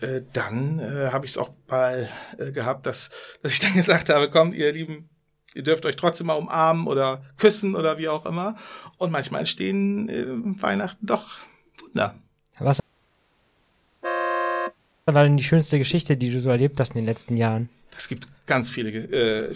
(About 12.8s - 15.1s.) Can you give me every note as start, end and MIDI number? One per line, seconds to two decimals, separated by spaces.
14.04 14.66 65
14.04 14.66 72
14.04 14.66 73
14.04 14.66 75